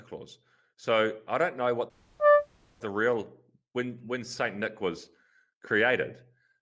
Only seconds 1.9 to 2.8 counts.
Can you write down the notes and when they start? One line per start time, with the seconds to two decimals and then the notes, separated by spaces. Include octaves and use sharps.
2.22 D5